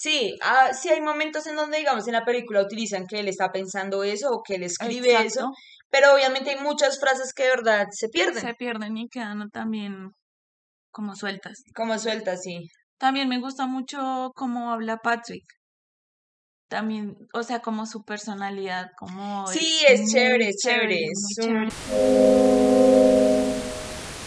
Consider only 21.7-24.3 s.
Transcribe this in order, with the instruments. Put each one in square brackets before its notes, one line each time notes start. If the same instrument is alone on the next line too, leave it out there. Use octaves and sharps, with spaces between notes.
[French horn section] G#3 B3 C4 C5 D#5